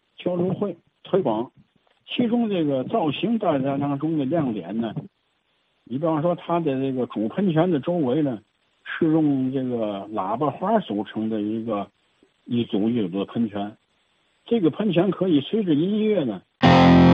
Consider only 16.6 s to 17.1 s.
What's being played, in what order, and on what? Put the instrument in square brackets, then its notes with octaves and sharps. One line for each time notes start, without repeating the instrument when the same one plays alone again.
[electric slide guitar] F2 C3 F3 C4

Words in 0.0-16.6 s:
交流会推广。其中这个造型大家当中的亮点呢，你比方说它的这个主喷泉的周围呢，是用这个喇叭花组成的一个一组一组的喷泉。这个喷泉可以随着音乐呢，